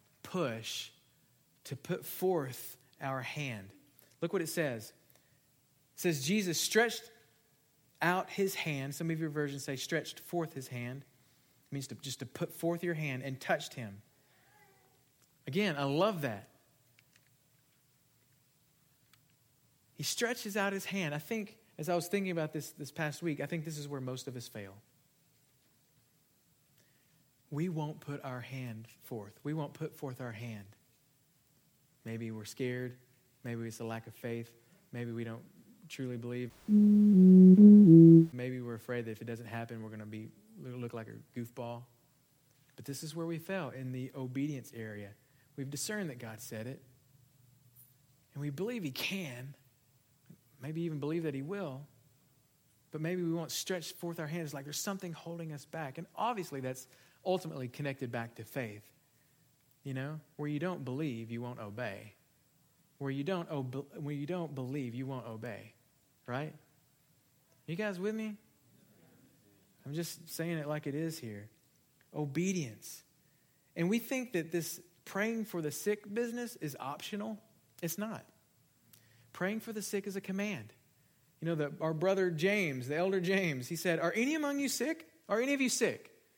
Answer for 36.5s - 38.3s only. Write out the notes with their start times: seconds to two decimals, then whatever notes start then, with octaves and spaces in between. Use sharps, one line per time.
36.69 G#3
37.13 F#3
37.58 G#3
37.87 E3